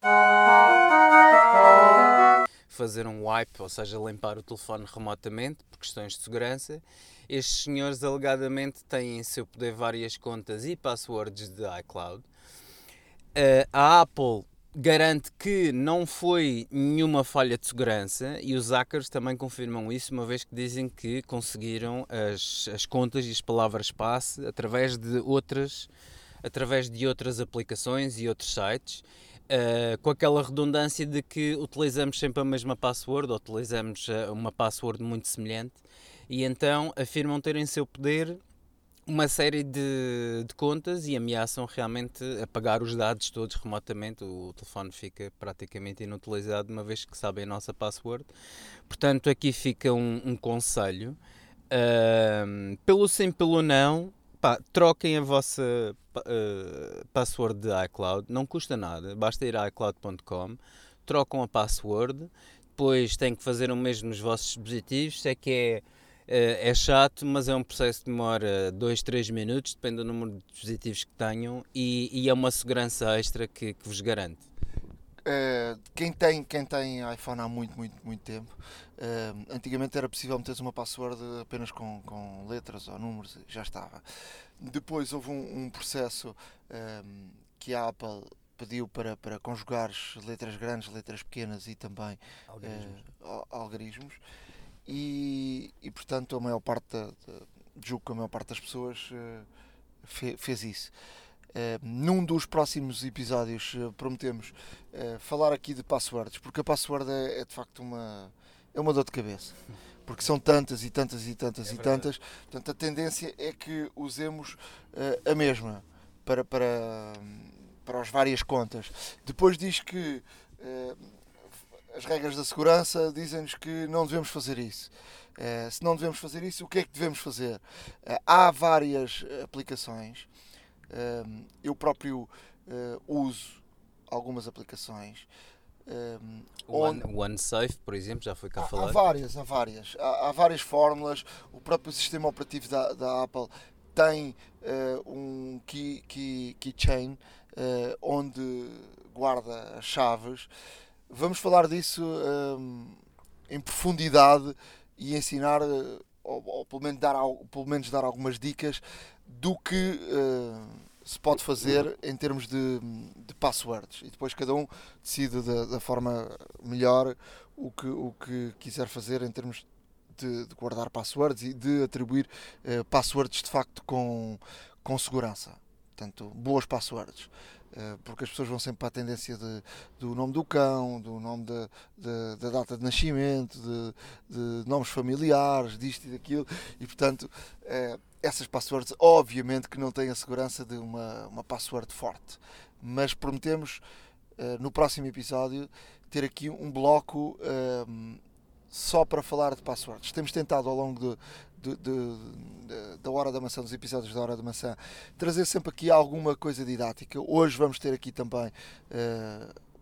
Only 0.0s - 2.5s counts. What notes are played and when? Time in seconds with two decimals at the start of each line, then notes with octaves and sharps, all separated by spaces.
0.04 G#3 F#5
0.25 G#3
0.46 A#3
0.68 F4
0.89 D#4 F#5
1.00 F#5
1.10 D#4 F#5
1.21 D#5
1.31 A#3 E5
1.42 F5
1.53 G3 E5
1.63 E5
1.75 G#3
1.96 B3
2.17 F#4